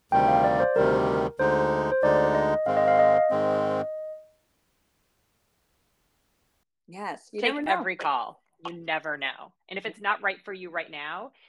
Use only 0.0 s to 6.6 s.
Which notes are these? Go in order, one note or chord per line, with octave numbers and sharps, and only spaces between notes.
D2 C3 D#3 G3 G5
F5
D5
C5
D2 C3 D#3 G3 A#4
D2 D3 G#3 D#4 C5
C5
D2 D3 G#3 D#4 D5
D#5
G#2 D#3 G#3 C4 F5
D#5
F5
D#5
G#2 D#3 G#3 C4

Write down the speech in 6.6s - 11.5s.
Yes take every call. You never know. And if it's not right for you right now